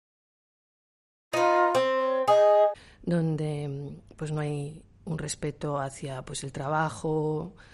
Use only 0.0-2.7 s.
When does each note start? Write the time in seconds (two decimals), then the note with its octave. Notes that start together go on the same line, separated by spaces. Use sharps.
1.33 D#4 F4 B4
1.75 C4
1.97 C#5
2.28 G#4 D#5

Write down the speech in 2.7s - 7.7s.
donde pues no hay un respeto hacia pues el trabajo,